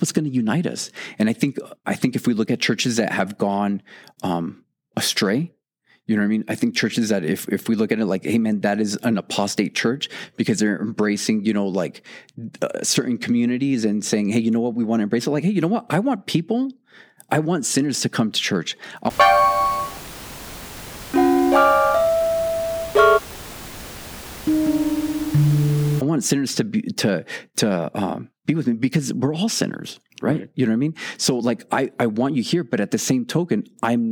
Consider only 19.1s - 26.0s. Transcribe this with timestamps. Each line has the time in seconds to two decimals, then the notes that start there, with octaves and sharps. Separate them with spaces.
19.20 D5 F5 G5 C#6
21.14 C#4 F4 F#5
21.52 C#5 D#5 G5 G#5 D6 F6
21.94 E5
22.95 G#4 A4 D5 E5 C#6 F6
24.47 D#4
24.66 D4
25.34 D3